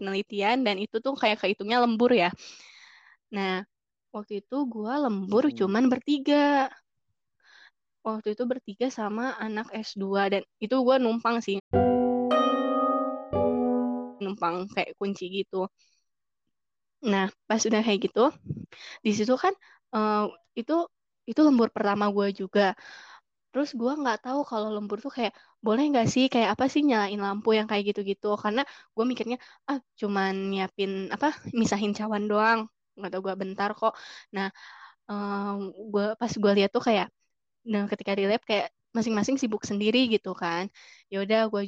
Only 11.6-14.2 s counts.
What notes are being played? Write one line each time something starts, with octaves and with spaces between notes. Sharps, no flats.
B3 G4 F5
C4 C#4 D#5
B3 G#4 D5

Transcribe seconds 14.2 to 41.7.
numpang kayak kunci gitu. Nah pas udah kayak gitu di situ kan eh, itu itu lembur pertama gue juga terus gue nggak tahu kalau lembur tuh kayak boleh nggak sih kayak apa sih nyalain lampu yang kayak gitu-gitu? Karena gue mikirnya ah cuman nyiapin apa misahin cawan doang. Nggak tahu gue bentar kok. Nah gue pas gue lihat tuh kayak nah ketika di lab kayak masing-masing sibuk sendiri gitu kan. Ya udah gue